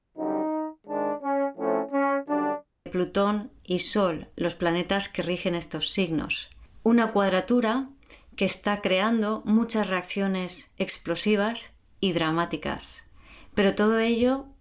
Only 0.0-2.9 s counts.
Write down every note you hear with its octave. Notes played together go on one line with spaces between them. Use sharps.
F#2 D3 G3 D#4
G#2 D#3 G#3 D4
C#4
A2 F3 A3 C4 C#4
C#4
F#2 D3 G3 D4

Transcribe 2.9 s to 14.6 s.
Plutón y Sol, los planetas que rigen estos signos. Una cuadratura que está creando muchas reacciones explosivas y dramáticas. Pero todo ello